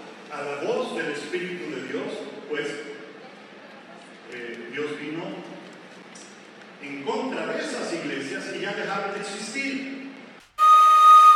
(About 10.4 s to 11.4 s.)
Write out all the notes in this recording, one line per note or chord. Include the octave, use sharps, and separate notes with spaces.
D#6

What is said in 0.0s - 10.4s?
a la voz del Espíritu de Dios, pues eh, Dios vino en contra de esas iglesias y ya dejaron de existir.